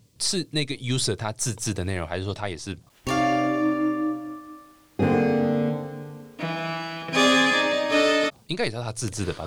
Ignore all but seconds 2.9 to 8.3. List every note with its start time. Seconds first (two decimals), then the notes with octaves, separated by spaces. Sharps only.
3.07 C3 D#4 C#5 D5 F5
4.99 D3 A#3 C4 G#4
6.39 E3
7.12 C4 G#4 D5
7.53 D#4
7.90 D4 A4 D#5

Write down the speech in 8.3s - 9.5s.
应该也是他自制的吧？